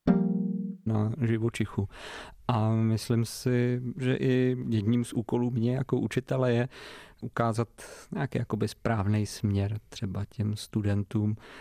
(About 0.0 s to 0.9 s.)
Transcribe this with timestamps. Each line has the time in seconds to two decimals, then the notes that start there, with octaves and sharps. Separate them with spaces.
0.07 F3 G3 A#3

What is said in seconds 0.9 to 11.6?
na živočichu. A myslím si, že i jedním z úkolů mě jako učitele je ukázat nějaký jakoby správný směr třeba těm studentům,